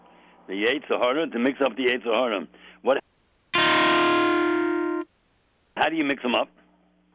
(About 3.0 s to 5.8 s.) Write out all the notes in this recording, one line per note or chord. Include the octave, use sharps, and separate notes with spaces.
D#4 F4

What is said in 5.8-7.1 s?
How do you mix them up?